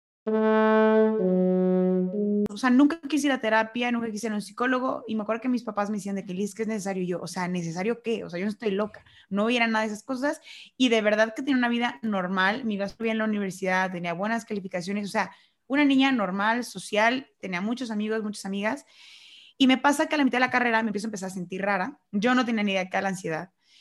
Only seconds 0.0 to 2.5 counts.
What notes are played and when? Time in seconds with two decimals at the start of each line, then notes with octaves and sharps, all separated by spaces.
0.27 A3
1.20 F#3
2.13 G#3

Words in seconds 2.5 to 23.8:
O sea, nunca quise ir a terapia, nunca quise ir a un psicólogo. Y me acuerdo que mis papás me decían de que, Liz, ¿qué es necesario? yo, o sea, ¿necesario qué? O sea, yo no estoy loca. No hubiera nada de esas cosas. Y de verdad que tenía una vida normal. Me iba bien en la universidad, tenía buenas calificaciones. O sea, una niña normal, social, tenía muchos amigos, muchas amigas. Y me pasa que a la mitad de la carrera me empiezo a empezar a sentir rara. Yo no tenía ni idea de qué era la ansiedad.